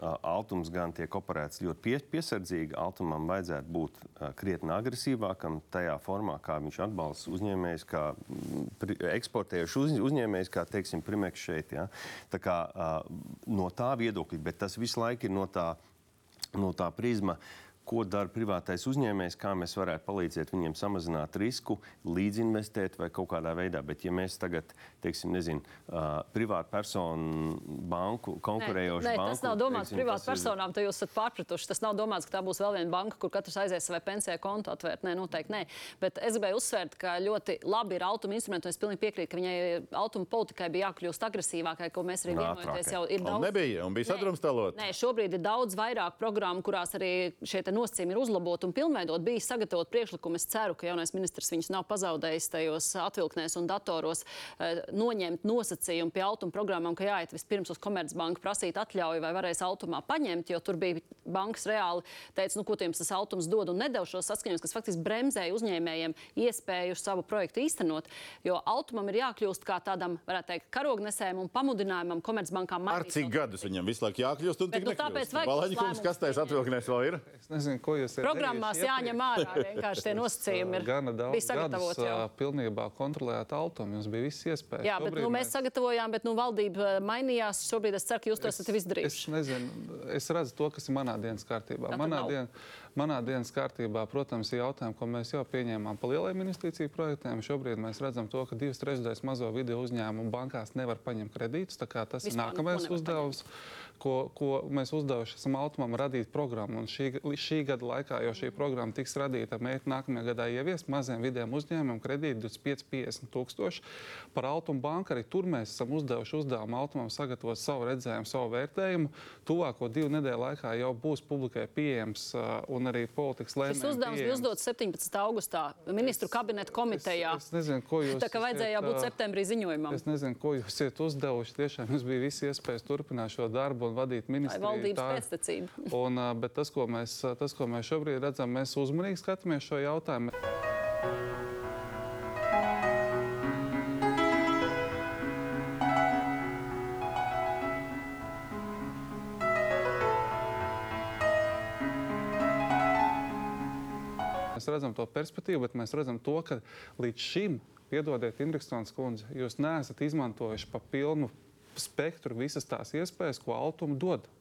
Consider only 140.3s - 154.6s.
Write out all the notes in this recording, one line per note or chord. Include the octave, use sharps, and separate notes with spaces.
B4
A2 C#5
D#5
A2
D#5
B2 C#5
B2
A2
A2
A2
D#5
E5
G#3 G#5
F#5
B2 D#5
B2
C#3
C#3
C#3 G#4
E4
C#3 E4
E4
A2 B4
A2
C#3
C#3
C#3 F#5
E5
F#5
C#3
B2
B2
A2 G#5
F#5
A2 E5
G#5
C#3 E5
C#3
A2
G#3
C#3
G#3
B2 E5
D#5
B2 C#5
B4
A2 A4
A2
A2
A2
A2 D#5
A2
C#3
G#3
D#5
C#3 E5
G#5
C#3 F#5
E5
A5
C#3 G#5
G#3
C#3
G#3
A2 F#5
C#5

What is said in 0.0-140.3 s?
Altums gan tiek operēts ļoti pie, piesardzīgi. Altumam vajadzētu būt krietni agresīvākam tajā formā, kā viņš atbalsta uzņēmējus, kā eksportējuši uz, uzņēmējus, kā teiksim, Primeks šeit. Ja? Tā kā, uh, no tā viedokļa, bet tas visu laiku ir no tā, no tā prizma. Ko dara privātais uzņēmējs, kā mēs varētu palīdzēt viņiem samazināt risku, līdzinvestēt vai kaut kādā veidā. Bet, ja mēs tagad, teiksim, nezinu, uh, privātu personu banku, konkurējošu Nē, banku. tas nav domāts privātu tas ir- personām, tad jūs esat pārpratuši. Tas nav domāts, ka tā būs vēl viena banka, kur katrs aizies savai pensijai kontu atvērt. Nē, noteikti nē. Bet es gribēju uzsvērt, ka ļoti labi ir automa instrumenti. un Es pilnīgi piekrītu, ka viņai automa politikai bija jākļūst agresīvākai, ko mēs arī Un vienojamies jau ir Un daudz. nebija, un bija sadrumstalot. Nē, šobrīd ir daudz vairāk programmu, kurās arī šie nosacījumi ir uzlaboti un pilnveidot. Bija sagatavot priekšlikumu. Es ceru, ka jaunais ministrs viņus nav pazaudējis tajos atvilknēs un datoros eh, noņemt nosacījumu pie automa programmām, ka jāiet vispirms uz Komercbanku prasīt atļauju vai varēs automā paņemt, jo tur bija bankas reāli teica, nu, ko jums tas automs dod un nedod šos saskaņojumus, kas faktiski bremzēja uzņēmējiem iespēju savu projektu īstenot. Jo automam ir jākļūst kā tādam, varētu teikt, karognesējam un pamudinājumam Komercbankām. Ar cik gadus viņam visu laiku jākļūst? un Bet, tik nu, tāpēc vajag Balaņa kungs, kas tais atvilknēs vēl ir? Es nezinu, ko jūs esat Programmās jāņem ārā vienkārši tie nosacījumi. Ir, Gana daudz gadus, jau. ā, pilnībā kontrolējāt automu. Jums bija viss iespējas. Jā, bet Šobrīd nu, mēs sagatavojām, bet nu, valdība mainījās. Šobrīd es ceru, ka jūs to esat Es izdarījuši. nezinu, es redzu to, kas ir manā dienas kārtībā. Tā tad Manā, nav. dien, manā dienas kārtībā, protams, ir jautājumi, ko mēs jau pieņēmām par lieliem investīciju projektiem. Šobrīd mēs redzam to, ka divas trešdaļas mazo video uzņēmumu bankās nevar paņemt kredītus. tā kā Tas ir Vispār neko nākamais uzdevums, ko, ko mēs uzdevuši esam Altumam radīt programmu. Un šī, šī gada laikā jau šī programma tiks radīta mērķi nākamajā gadā ieviest maziem vidiem uzņēmumiem kredīti 25-50 tūkstoši. Par Altumu banku arī tur mēs esam uzdevuši uzdevumu Altumam sagatavot savu redzējumu, savu vērtējumu. Tuvāko divu nedēļu laikā jau būs publikai pieejams uh, un arī politikas lēmums. Šis uzdevums bija uzdots 17. augustā ministru kabineta komitejā. Es, es nezinu, ko jūs. Tā kā vajadzēja būt septembrī ziņojumam. Es nezinu, ko jūs esat uzdevuši. Tiešām jums bija visi iespējas turpināt šo darbu un vadīt ministriju. valdības Tā- pēctecība? Un, bet tas ko, mēs, tas, ko mēs šobrīd redzam, mēs uzmanīgi skatāmies šo jautājumu.